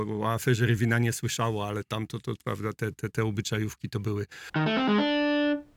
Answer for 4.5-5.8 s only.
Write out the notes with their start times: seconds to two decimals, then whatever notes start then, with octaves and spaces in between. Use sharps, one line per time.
4.56 D#3
4.66 A3
4.77 C4
4.88 G#3
4.98 D4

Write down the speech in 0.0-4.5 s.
o aferze Rywina nie słyszało, ale tamto, to prawda, te, te, te obyczajówki to były